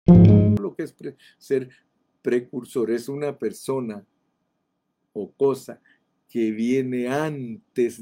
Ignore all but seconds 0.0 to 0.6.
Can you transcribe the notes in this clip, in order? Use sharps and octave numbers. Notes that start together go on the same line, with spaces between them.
F3
G#2
G#3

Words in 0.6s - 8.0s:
lo que es ser precursor. Es una persona o cosa que viene antes